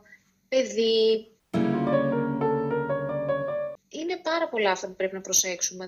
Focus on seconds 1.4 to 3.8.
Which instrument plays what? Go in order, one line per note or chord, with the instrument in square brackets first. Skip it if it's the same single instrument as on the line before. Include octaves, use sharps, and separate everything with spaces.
[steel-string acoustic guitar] D2 C#3 G3 A#3 C#4 [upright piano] E4
[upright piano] F4
D5
C#5
A#4
A4
A#4
C#5
D5
C#5
D5